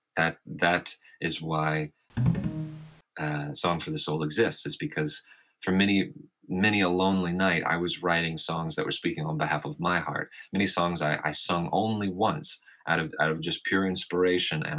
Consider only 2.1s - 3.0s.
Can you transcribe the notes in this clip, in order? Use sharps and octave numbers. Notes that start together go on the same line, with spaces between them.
B2
E3
F#3
D#3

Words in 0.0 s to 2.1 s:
that that is why